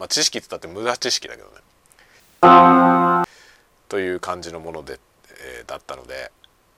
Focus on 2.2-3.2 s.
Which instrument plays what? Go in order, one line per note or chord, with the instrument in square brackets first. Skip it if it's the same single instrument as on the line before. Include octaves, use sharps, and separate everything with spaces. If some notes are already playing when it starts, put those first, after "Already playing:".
[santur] F3 C4 F#5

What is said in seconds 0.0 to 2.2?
まあ、知識って言ったって無駄知識だけどね。